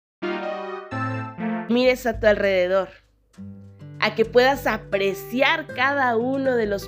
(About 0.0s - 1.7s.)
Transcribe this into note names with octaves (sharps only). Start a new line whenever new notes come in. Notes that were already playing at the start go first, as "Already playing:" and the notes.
G3 A#3 D#4 F4 F#4 F5
G3 F#4 D#5
A2 C4 A5 E6
F3 A3 A#3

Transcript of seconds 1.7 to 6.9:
mires a tu alrededor a que puedas apreciar cada uno de los